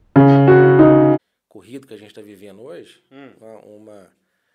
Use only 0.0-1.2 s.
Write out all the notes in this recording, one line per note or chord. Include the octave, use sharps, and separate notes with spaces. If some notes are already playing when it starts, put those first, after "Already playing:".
C#3
F#4
D#4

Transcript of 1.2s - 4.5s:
corrido que a gente está vivendo hoje, uma, uma-